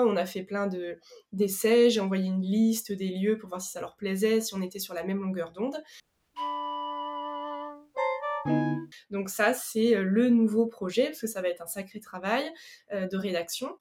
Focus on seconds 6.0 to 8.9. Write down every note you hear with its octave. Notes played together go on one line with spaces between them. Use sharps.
D4 B5
C5 C#5 A5 A#5
D5
D3 B3 D#4 E4 G#5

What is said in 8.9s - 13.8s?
Donc ça c'est euh, le nouveau projet parce que ça va être un sacré travail de rédaction.